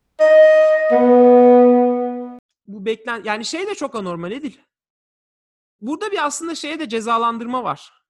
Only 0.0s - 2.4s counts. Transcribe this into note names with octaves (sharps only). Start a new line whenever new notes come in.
D#5
B3